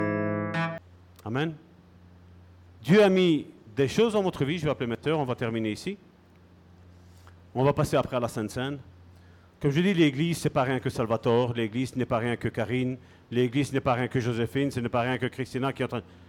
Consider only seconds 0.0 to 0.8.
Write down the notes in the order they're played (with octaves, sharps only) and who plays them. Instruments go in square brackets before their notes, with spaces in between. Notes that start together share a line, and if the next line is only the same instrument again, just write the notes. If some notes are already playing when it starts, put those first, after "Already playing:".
Already playing: [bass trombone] G#2 [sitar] E3
[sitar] E3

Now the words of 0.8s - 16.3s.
Amen. Dieu a mis des choses dans votre vie, je vais appeler Metteur, on va terminer ici. On va passer après à la Sainte Seine. Comme je dis, l'Église, ce n'est pas rien que Salvatore, l'Église n'est pas rien que Karine, l'Église n'est pas rien que Joséphine, ce n'est pas rien que Christina qui est en train...